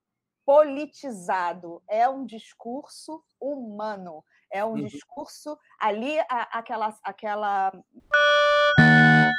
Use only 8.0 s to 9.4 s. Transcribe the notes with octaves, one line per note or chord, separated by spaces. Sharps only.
D5 F#6
D#3 A#3 F#5 A6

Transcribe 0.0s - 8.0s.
politizado, é um discurso humano, é um uhum. discurso. Ali, a, aquela, aquela,